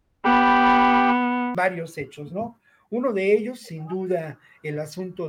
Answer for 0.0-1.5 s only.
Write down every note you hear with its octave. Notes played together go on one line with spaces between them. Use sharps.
B3 G4 G5 B5